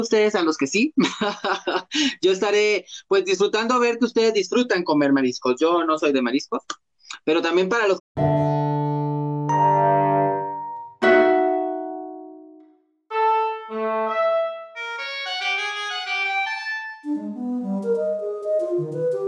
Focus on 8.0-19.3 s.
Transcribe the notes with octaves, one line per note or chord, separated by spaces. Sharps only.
D3 E5
G2 A#5
D#4 F#4 E5
A4
A3
E5
A#4
C#5
F#5
G4
G#4
G#4
F#5
G4
G5
A5
D4
G#3
B3
G3
A#4
D#5
G#4
D#5
F4
D#3
B4
G4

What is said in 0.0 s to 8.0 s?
ustedes a los que sí. Yo estaré pues disfrutando ver que ustedes disfrutan comer mariscos. Yo no soy de mariscos, pero también para los